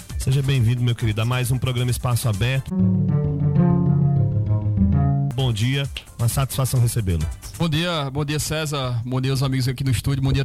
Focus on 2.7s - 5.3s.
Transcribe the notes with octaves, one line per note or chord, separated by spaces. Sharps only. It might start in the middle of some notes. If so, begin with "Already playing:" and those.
Already playing: F#3
G#2
D3
D3
F#2
D3
C#3 F3
F#2
C#3
C#3
G#2
G#2
G#2
G#2
E2 G3
C#3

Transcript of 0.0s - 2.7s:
seja bem-vindo, meu querido, a mais um programa Espaço Aberto.